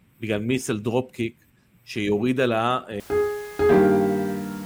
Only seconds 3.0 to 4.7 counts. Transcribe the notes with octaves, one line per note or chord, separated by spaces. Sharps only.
G#4
G#4
G2 D#3 A#3 G4